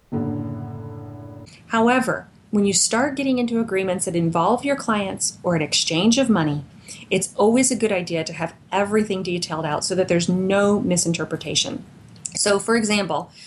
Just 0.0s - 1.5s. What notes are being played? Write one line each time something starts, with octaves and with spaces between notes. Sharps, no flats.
F#1 A2 D3 F#5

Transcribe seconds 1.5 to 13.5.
However, when you start getting into agreements that involve your clients or an exchange of money, it's always a good idea to have everything detailed out so that there's no misinterpretation. So, for example,